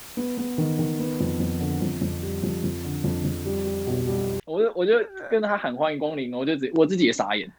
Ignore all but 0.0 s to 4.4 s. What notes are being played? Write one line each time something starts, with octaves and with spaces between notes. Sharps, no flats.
B3
B3
D#3
D#3
B3
F2
F2
D3
F2
F2
G3
F2
F2
D3
F2
F2
G3
G3
B1
G3